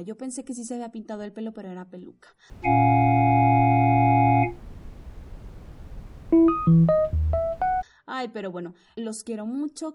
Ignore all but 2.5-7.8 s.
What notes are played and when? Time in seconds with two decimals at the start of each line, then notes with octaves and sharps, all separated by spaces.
2.64 A#2 C#4 F5 F#5 G#5
6.32 E4
6.48 D#6
6.67 E3
6.89 D#5
7.13 D#2
7.33 E5
7.62 F#5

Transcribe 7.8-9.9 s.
Ay, pero bueno, los quiero mucho.